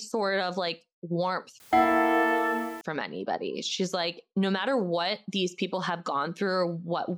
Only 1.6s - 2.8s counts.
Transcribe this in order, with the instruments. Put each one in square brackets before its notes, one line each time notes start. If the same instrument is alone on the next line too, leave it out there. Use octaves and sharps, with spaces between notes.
[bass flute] A#3 [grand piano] E4 [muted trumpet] A4 [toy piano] F#5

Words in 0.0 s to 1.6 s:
sort of like warmth